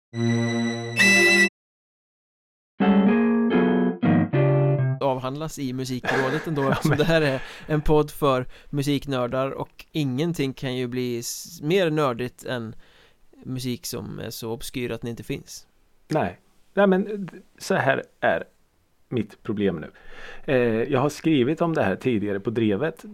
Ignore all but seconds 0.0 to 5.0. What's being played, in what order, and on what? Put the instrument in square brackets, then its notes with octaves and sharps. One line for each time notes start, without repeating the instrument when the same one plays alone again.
[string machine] A#2 B6
[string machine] G3 F4 [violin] B6 E7
[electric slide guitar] G3 G#3 C#4 A4 F#5
A#3 G#4 C5
F#3 B3 F4 G#4 A4
G#2 D#3 F3 A#3 B3
C#3 D4 F4 G4
C3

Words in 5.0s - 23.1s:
avhandlas i Musikrådet ändå Ja, eftersom men- det här är en podd för musiknördar och ingenting kan ju bli mer nördigt än musik som är så obskyr att den inte finns. Nej, Nej men så här är mitt problem nu. Eh, jag har skrivit om det här tidigare på drevet.